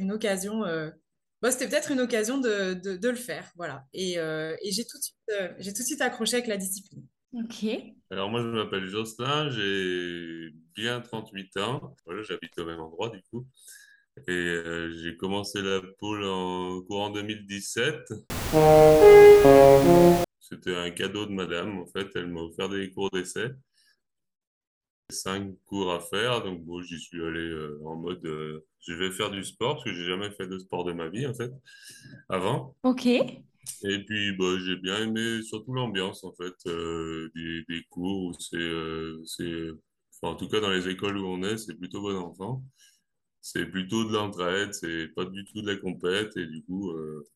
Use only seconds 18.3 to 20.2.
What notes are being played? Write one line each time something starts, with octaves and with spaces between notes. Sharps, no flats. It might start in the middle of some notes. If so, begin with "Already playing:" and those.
D#3
G#4
C#3
F3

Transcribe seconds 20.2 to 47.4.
c'était un cadeau de madame en fait, elle m'a offert des cours d'essai, cinq cours à faire, donc bon j'y suis allé euh, en mode euh, je vais faire du sport, parce que j'ai jamais fait de sport de ma vie en fait, avant. ok, Et puis, bah, j'ai bien aimé surtout l'ambiance, en fait, euh, des, des cours où c'est, c'est, enfin, en tout cas, dans les écoles où on est, c'est plutôt bon enfant. C'est plutôt de l'entraide, c'est pas du tout de la compète, et du coup,